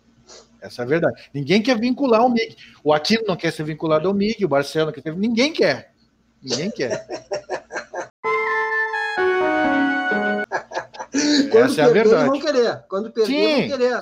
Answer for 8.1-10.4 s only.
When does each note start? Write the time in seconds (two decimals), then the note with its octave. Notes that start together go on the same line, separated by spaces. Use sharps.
8.24 A4 C6
8.47 A5
8.71 A5
8.87 A5
8.94 G#5
9.17 F#4 F#5
9.41 D#4
9.64 C#4
10.11 G#3